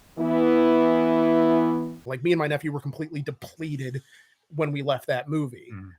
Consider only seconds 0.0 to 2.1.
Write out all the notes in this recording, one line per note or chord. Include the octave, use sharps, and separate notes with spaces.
E3 B3 E4